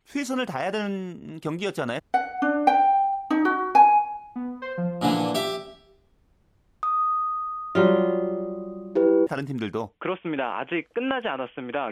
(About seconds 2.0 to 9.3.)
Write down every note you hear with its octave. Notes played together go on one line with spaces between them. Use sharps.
F#5
D4
G5
D#4
F#4
G#5
B3
C5
F3
A#2 D3 E3
G4 E5
D#6
F#3 G3 F4
E4 G4 B4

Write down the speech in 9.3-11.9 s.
다른 팀들도. 그렇습니다. 아직 끝나지 않았습니다.